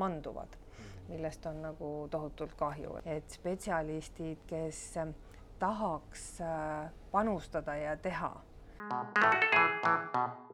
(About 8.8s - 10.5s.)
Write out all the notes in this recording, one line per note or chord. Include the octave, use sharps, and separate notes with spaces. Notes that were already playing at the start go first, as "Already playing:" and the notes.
Already playing: G#3
B2
G#3
A2 E3 A3
F#4
A4
A2 E3 G#4
A2 E3
B2